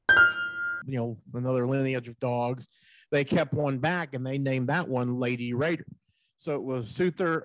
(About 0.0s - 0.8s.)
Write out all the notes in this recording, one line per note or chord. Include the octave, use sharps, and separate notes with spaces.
G6
F6